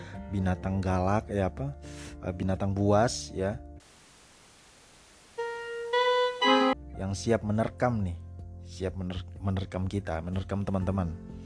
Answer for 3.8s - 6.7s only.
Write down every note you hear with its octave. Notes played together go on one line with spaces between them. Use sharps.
A#4
B4
C4 G#4 B5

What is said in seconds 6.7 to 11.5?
yang siap menerkam nih. Siap mener menerkam kita, menerkam teman-teman.